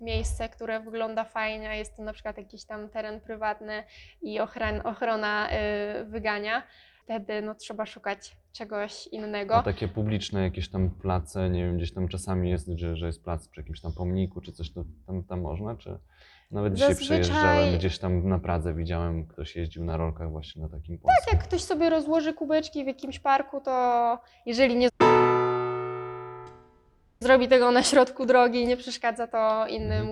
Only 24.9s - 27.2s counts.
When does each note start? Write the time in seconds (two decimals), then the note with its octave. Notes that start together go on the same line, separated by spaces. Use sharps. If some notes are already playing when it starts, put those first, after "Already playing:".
25.00 B2 A4 A#5 B5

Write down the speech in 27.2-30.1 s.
zrobi tego na środku drogi i nie przeszkadza to innym Mhm.